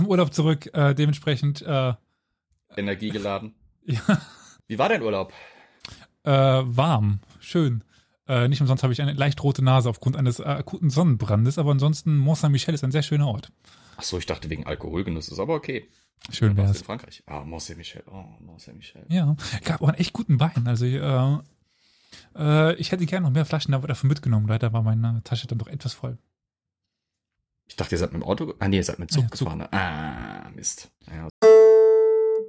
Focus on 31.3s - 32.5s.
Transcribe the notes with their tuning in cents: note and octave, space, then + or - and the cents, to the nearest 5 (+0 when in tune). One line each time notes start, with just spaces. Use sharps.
A3 +5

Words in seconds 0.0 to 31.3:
dem Urlaub zurück, äh, dementsprechend äh, Energiegeladen. ja, Wie war dein Urlaub? äh, warm, schön. Äh, nicht umsonst habe ich eine leicht rote Nase aufgrund eines äh, akuten Sonnenbrandes, aber ansonsten Mont Saint-Michel ist ein sehr schöner Ort. Ach so, ich dachte wegen Alkoholgenuss, ist aber okay. Schön wär's. in Frankreich. Ah, Mont Saint-Michel. Oh, Mont Saint-Michel. Ja, gab auch einen echt guten Wein. Also äh, äh, ich hätte gerne noch mehr Flaschen davon mitgenommen. Leider war meine Tasche dann doch etwas voll. Ich dachte, ihr seid mit dem Auto, ah nee, ihr seid mit dem Zug Ja, Zug. gefahren. Ne? Ah, Mist. Ja,